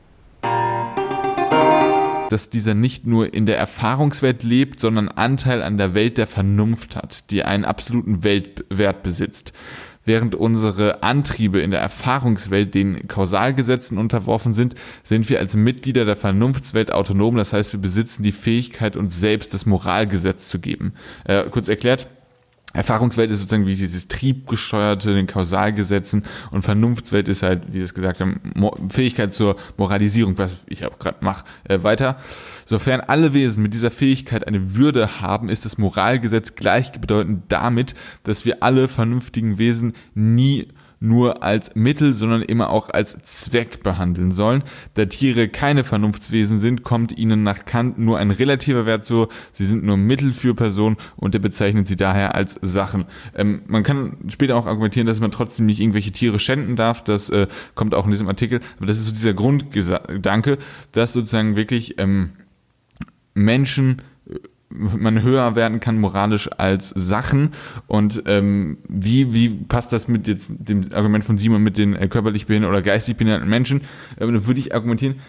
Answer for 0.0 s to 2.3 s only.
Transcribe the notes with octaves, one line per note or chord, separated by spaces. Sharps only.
A#2 G3 A#3
G4
G4
G4
F4
D#3 C4 D#4 A#4
G4
F4
G4